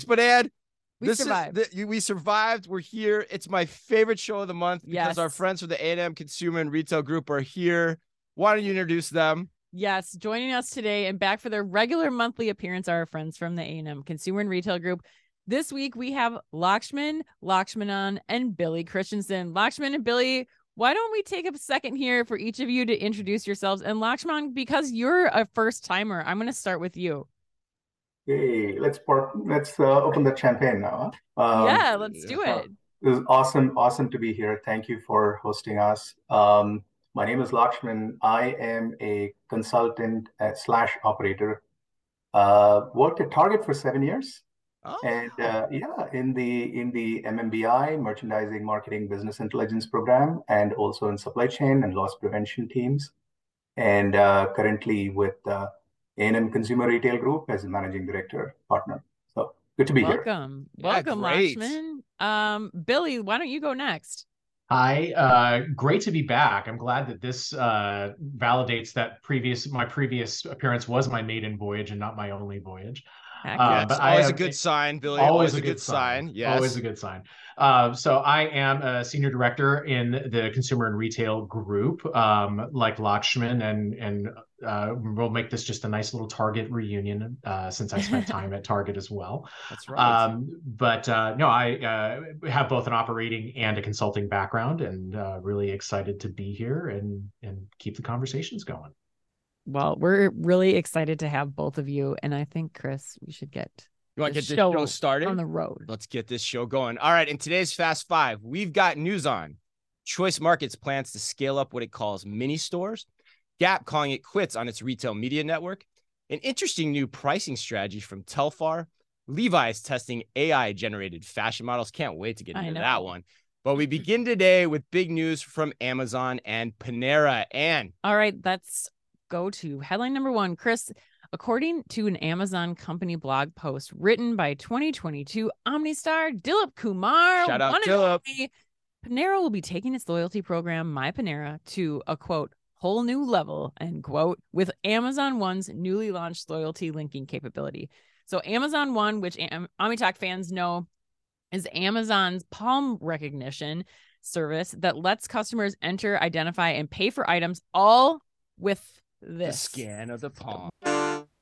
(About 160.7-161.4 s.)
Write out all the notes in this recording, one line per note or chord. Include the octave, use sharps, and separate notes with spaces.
D3 G3 D4 F4